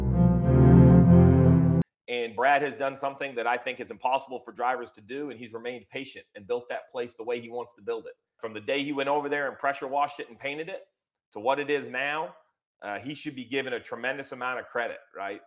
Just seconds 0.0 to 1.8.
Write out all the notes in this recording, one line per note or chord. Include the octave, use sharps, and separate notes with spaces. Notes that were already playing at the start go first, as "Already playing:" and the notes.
Already playing: C2 B2
F3
D2 C3 F3
F2 C3 F3
E3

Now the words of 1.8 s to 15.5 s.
And Brad has done something that I think is impossible for drivers to do. And he's remained patient and built that place the way he wants to build it. From the day he went over there and pressure washed it and painted it to what it is now, uh, he should be given a tremendous amount of credit, right?